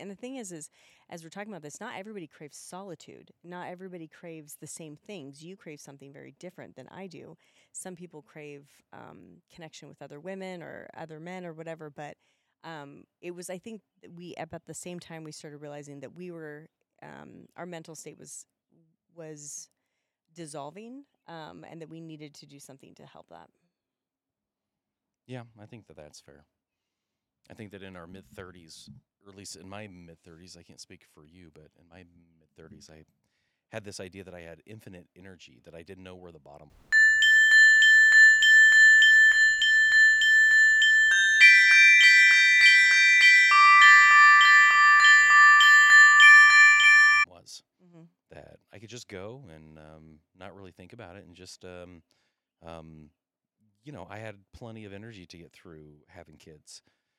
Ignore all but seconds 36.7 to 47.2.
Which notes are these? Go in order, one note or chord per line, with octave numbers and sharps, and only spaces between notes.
A6
G7
A6
G7
A6
G7
A6
G7
A6
G7
A6
G7
A6
G7
G6
B6 D7 G7
G6
B6 D7 G7
G6
B6 D7 G7
G6
B6 D7 G7
D6
A6 G7
D6
A6 G7
D6
A6 G7
D6
A6 G7
A6
D7 G7
A6
D7 G7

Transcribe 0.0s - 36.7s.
And the thing is is as we're talking about this, not everybody craves solitude. Not everybody craves the same things. You crave something very different than I do. Some people crave um, connection with other women or other men or whatever. But um, it was, I think, we about the same time we started realizing that we were, um, our mental state was was dissolving, um, and that we needed to do something to help that. Yeah, I think that that's fair. I think that in our mid 30s, or at least in my mid 30s, I can't speak for you, but in my mid 30s, I had this idea that I had infinite energy, that I didn't know where the bottom